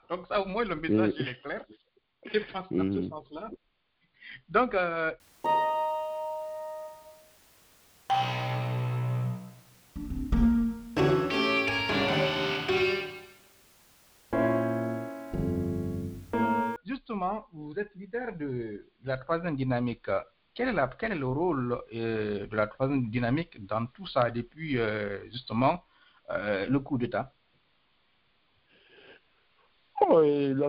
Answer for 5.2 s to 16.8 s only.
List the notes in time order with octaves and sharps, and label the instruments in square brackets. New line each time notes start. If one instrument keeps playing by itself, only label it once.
[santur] D#5 A#5
[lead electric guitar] B1 [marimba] G5
[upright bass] D4
C4
A#3
[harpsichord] D3 D4 F#4 [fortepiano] E3 F#3 C#4
[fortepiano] A3 C#4 [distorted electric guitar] G4
[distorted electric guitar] A#4 [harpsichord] G#5
[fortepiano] C2 C#3 [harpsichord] G#3 [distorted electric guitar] D4
[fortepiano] D#2 D4 [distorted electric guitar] C3 F#5
[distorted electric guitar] G3 [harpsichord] F#4
[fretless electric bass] A#2 [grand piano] C#4 E4 C5
[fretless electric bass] G1 F2
[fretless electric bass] A2 [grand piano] A#3